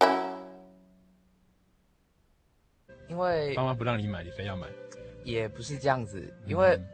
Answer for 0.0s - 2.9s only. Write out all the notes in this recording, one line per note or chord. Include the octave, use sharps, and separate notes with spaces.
F#3 C#4 E4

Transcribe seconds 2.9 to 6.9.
因为爸妈不让你买，你非要买。也不是这样子，因为